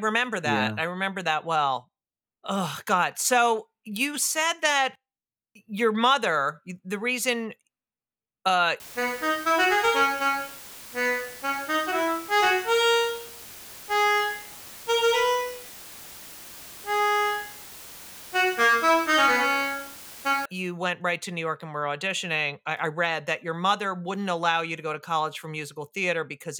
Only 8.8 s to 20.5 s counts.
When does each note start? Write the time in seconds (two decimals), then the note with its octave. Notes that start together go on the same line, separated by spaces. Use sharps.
8.97 B3
9.22 D#4
9.46 E4
9.58 F#4
9.71 G#4
9.84 A#4
9.95 C#4
10.21 C#4
10.95 B3
11.43 C#4
11.69 D#4
11.88 F#4
11.92 E4
12.31 G#4
12.42 F#4
12.67 A#4
13.90 G#4
14.88 A#4
15.02 A#4
15.13 B4
16.86 G#4
18.34 F#4
18.58 A#3
18.83 E4
19.08 D#4
19.18 C#4
19.28 B3
19.38 C#4
20.26 C#4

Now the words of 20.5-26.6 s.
you went right to New York and were auditioning, I, I read that your mother wouldn't allow you to go to college for musical theater because